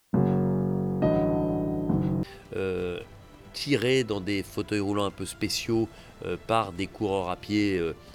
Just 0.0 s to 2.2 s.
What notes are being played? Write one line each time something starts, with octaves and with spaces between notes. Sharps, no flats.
F#1 F#2 C#3 F#3 A#3
A1 G2 D3 F#3 D#5
F#1 F#2 D#3 F#3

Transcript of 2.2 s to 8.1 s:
euh, tirées dans des fauteuils roulants un peu spéciaux euh, par des coureurs à pied euh,